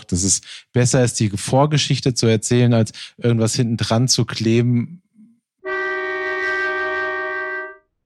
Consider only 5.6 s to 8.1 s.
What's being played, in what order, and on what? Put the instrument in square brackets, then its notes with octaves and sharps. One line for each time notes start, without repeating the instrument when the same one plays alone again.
[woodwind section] D#4 F#4 G4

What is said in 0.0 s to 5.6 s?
Dass es besser ist, die Vorgeschichte zu erzählen, als irgendwas hinten dran zu kleben,